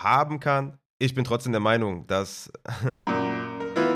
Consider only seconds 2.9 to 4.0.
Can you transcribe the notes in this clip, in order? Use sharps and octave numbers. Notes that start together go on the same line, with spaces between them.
F#2 A#2
A#4
E3 B3 E4 F4